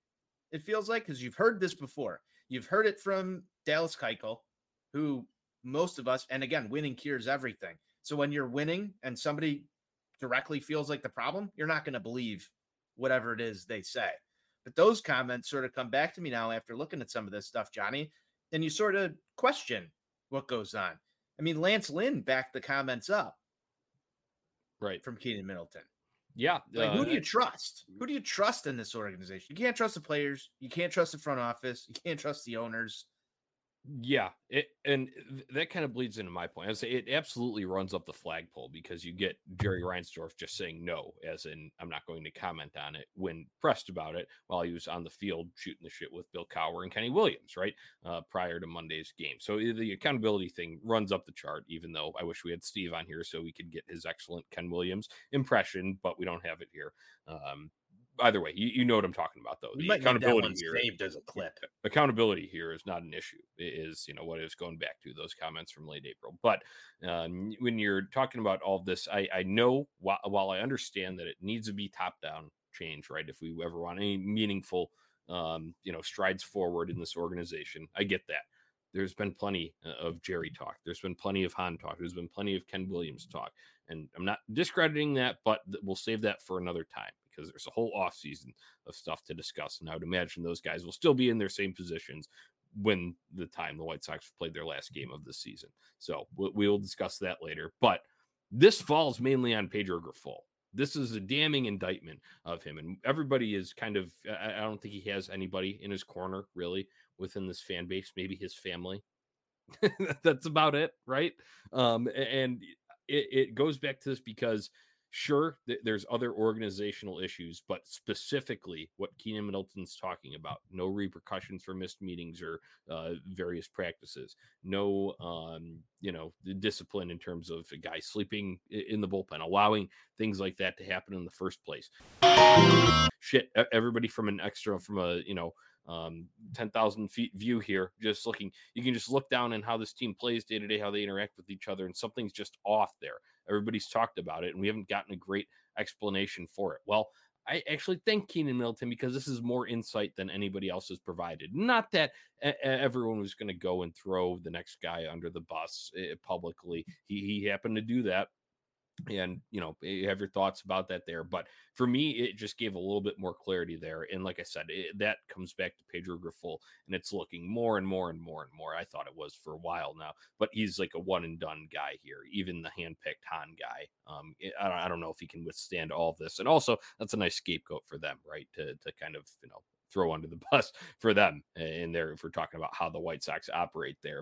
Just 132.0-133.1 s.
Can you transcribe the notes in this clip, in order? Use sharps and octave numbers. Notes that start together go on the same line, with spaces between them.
C#3 D4 F#4 F5 C6 D#6
A#4 D#5 F5 G#5
A#2 E3 G3 C4 E4 F4
C#6
D#2 C4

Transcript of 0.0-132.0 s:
It feels like because you've heard this before. You've heard it from Dallas Keuchel, who most of us, and again, winning cures everything. So when you're winning and somebody directly feels like the problem, you're not going to believe whatever it is they say. But those comments sort of come back to me now after looking at some of this stuff, Johnny, and you sort of question what goes on. I mean, Lance Lynn backed the comments up. Right. From Keynan Middleton. Yeah. Like, uh, who do you trust? Who do you trust in this organization? You can't trust the players. You can't trust the front office. You can't trust the owners. Yeah, it, and that kind of bleeds into my point. I say it absolutely runs up the flagpole because you get Jerry Reinsdorf just saying no, as in I'm not going to comment on it when pressed about it while he was on the field shooting the shit with Bill Cowher and Kenny Williams, right? Uh, prior to Monday's game. So the accountability thing runs up the chart, even though I wish we had Steve on here so we could get his excellent Ken Williams impression, but we don't have it here. Um, either way, you, you know what I'm talking about, though. The accountability here saved as a clip. Accountability here is not an issue. It is you know what is going back to those comments from late April. But um, when you're talking about all this, I, I know while, while I understand that it needs to be top down change, right? If we ever want any meaningful, um, you know, strides forward in this organization, I get that. There's been plenty uh, of Jerry talk. There's been plenty of Hahn talk. There's been plenty of Ken Williams talk. And I'm not discrediting that, but we'll save that for another time because there's a whole off season of stuff to discuss. And I would imagine those guys will still be in their same positions when the time the White Sox played their last game of the season. So we'll discuss that later. But this falls mainly on Pedro Grifol. This is a damning indictment of him, and everybody is kind of. I don't think he has anybody in his corner really within this fan base. Maybe his family. That's about it, right? Um, and it, it goes back to this because Sure, th- there's other organizational issues, but specifically what Keynan Middleton's talking about no repercussions for missed meetings or uh, various practices, no, um, you know, discipline in terms of a guy sleeping in the bullpen, allowing things like that to happen in the first place.